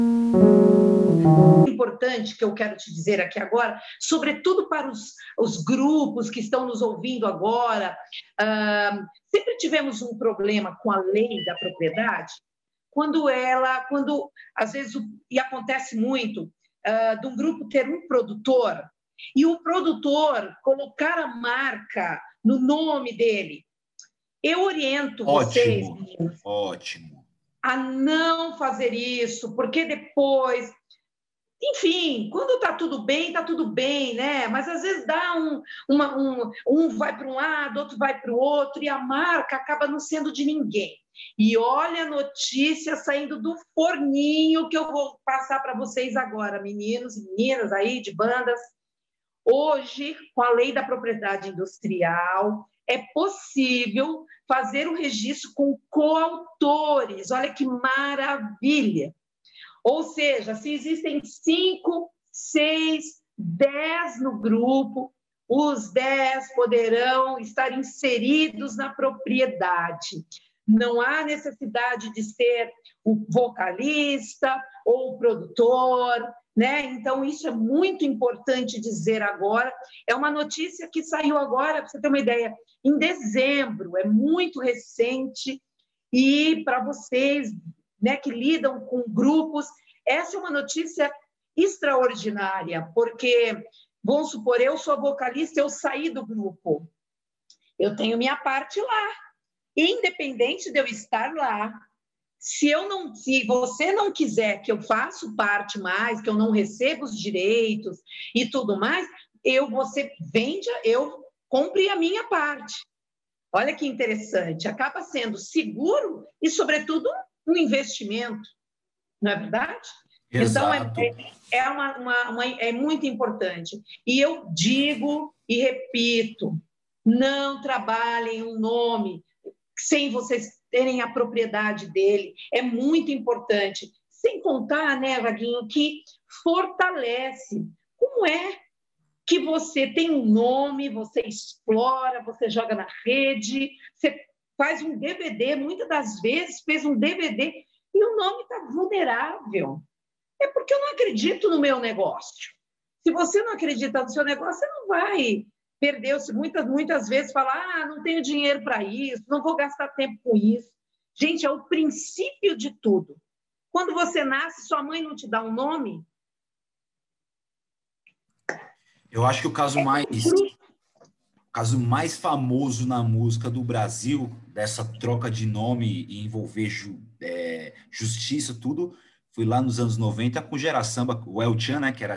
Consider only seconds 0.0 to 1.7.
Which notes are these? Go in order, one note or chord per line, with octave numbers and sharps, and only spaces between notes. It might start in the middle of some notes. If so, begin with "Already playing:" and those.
Already playing: A#3
F#3
G#3
E3
D#3
F#3
E3